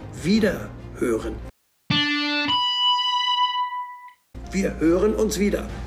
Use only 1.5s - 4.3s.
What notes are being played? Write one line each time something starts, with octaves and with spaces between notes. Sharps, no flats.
D4
B5